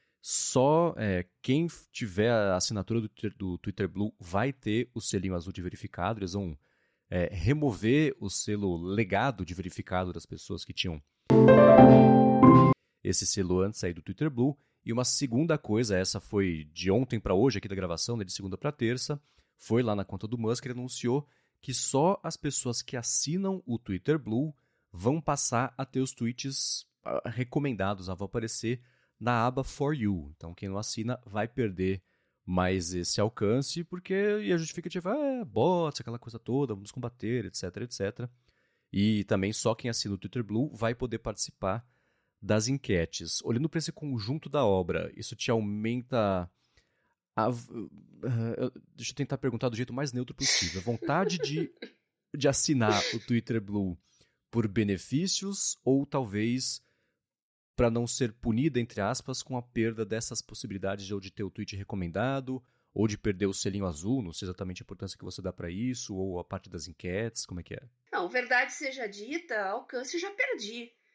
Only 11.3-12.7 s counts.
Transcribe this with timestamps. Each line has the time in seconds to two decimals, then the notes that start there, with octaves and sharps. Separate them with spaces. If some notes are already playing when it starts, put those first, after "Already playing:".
Already playing: C3 A3 E4
11.48 C5
11.57 D5
11.68 E5
11.78 C3 A3 C4 G5
12.43 C3 E3 C4 C6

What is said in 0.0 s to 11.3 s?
só é, quem tiver a assinatura do, do, Twitter Blue vai ter o selinho azul de verificado. Eles vão é, remover o selo legado de verificado das pessoas que tinham